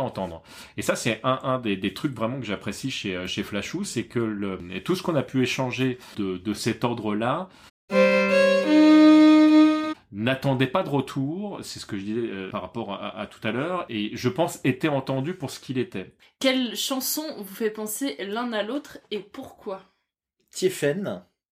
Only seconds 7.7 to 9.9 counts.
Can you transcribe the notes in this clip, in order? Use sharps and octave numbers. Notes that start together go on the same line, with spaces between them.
G3 C5
C#5
D#4
D#4